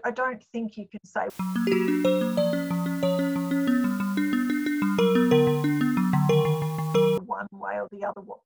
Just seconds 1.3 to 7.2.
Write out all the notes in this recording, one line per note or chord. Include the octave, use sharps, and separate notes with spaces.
F#3
A#3
G4
F#3 F#4
D4
F#3 C5
A#3
F3 D5
C#4
F3
C#4
F3 C#5
C#4
F3
C#4
B3
G3
G3
D4
B3
D4
D4
G3
F#3 A#4
B3
D3 A#4
D3
D4
B3
F#3
D3
D#3 A#4
D#3
D#3
D#3
F#3 A#4